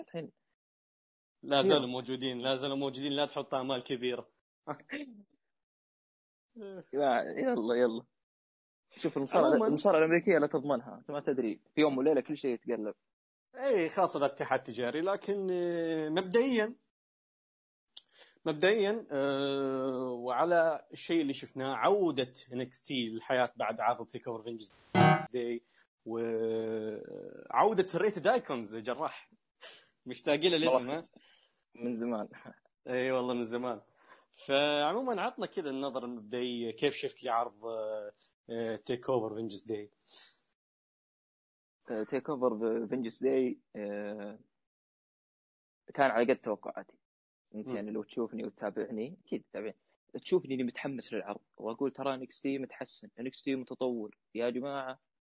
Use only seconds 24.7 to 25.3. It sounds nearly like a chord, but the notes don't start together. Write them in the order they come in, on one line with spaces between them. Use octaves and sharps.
F#3 E3 D#3